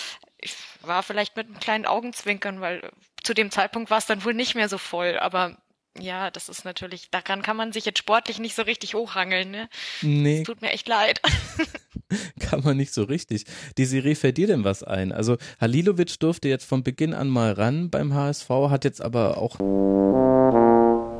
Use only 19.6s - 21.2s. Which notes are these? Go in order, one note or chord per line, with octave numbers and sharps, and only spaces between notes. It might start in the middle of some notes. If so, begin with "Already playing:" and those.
Already playing: G2
C3
A#2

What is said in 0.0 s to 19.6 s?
Ich war vielleicht mit einem kleinen Augenzwinkern, weil zu dem Zeitpunkt war es dann wohl nicht mehr so voll, aber ja, das ist natürlich, daran kann man sich jetzt sportlich nicht so richtig hochrangeln, ne? Nee. Es tut mir echt leid. kann man nicht so richtig. Die Serie fällt dir denn was ein? Also Halilovic durfte jetzt von Beginn an mal ran beim HSV, hat jetzt aber auch